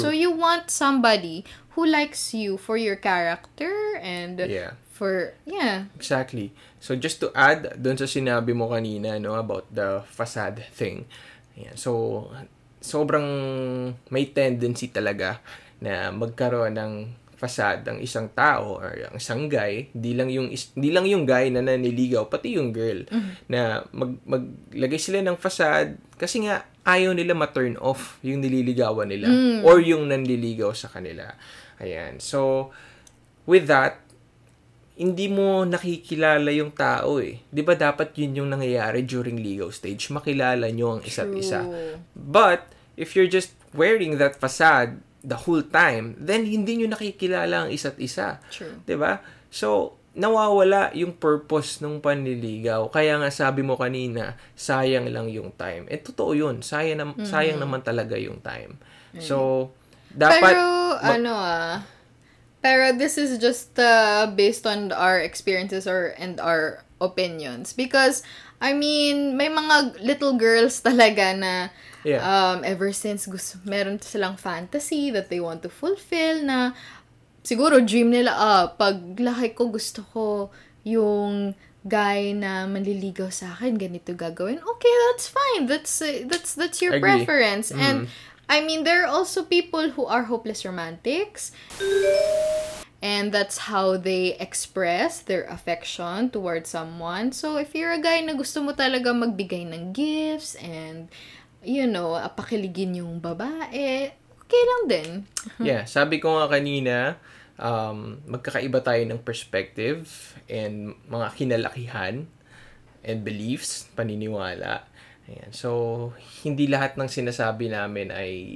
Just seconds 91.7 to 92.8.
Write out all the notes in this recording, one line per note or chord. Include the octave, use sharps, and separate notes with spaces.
G4
G#4
D5
D#5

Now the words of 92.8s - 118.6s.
and that's how they express their affection towards someone so if you're a guy na gusto mo talaga magbigay ng gifts and you know apakiligin yung babae okay lang din Yeah, sabi ko nga kanina, um, magkakaiba tayo ng perspective and mga kinalakihan and beliefs, paniniwala. Ayan. So, hindi lahat ng sinasabi namin ay